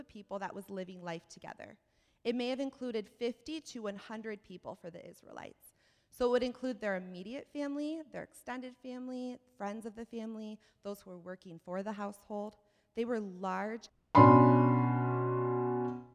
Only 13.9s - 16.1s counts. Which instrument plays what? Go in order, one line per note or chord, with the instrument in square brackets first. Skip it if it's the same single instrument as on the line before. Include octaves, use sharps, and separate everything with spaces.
[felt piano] B2 C#4 D4 B5 C6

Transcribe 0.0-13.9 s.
of people that was living life together. It may have included 50 to 100 people for the Israelites. So it would include their immediate family, their extended family, friends of the family, those who were working for the household. They were large,